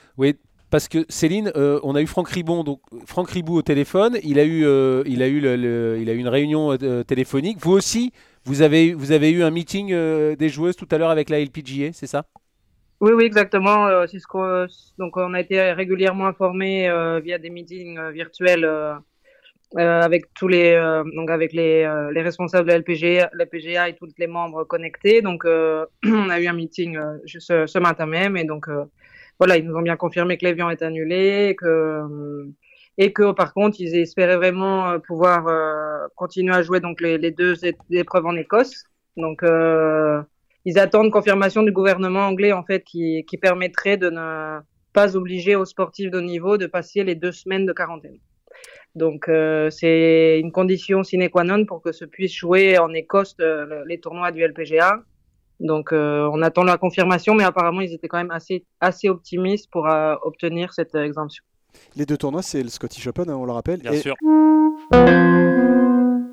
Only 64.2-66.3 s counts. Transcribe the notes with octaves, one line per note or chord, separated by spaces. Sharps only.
D#4
C#2 F3 B3
C4 F4 C5 G#6
B3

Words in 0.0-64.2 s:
Oui, parce que Céline, euh, on a eu Franck Ribon, donc Franck Ribou au téléphone. Il a eu, euh, il a eu, le, il a eu une réunion euh, téléphonique. Vous aussi, vous avez, vous avez eu un meeting des joueuses tout à l'heure avec la LPGA, c'est ça? Oui, oui, exactement. c'est ce donc on a été régulièrement informés via des meetings virtuels avec tous les, donc avec les, les responsables de la LPGA, et tous les membres connectés. Donc on a eu un meeting ce, ce, matin même et donc voilà, ils nous ont bien confirmé que l'avion est annulé et que euh, et que par contre ils espéraient vraiment euh, pouvoir euh, continuer à jouer donc les, les, deux épreuves en Écosse. Donc euh, ils attendent confirmation du gouvernement anglais en fait qui, qui permettrait de ne pas obliger aux sportifs de niveau de passer les deux semaines de quarantaine. Donc euh, c'est une condition sine qua non pour que se puisse jouer en Écosse les tournois du LPGA. Donc euh, on attend la confirmation, mais apparemment ils étaient quand même assez, assez optimistes pour euh, obtenir cette exemption. Les deux tournois, c'est le Scottish Open, hein, on le rappelle, et, sûr.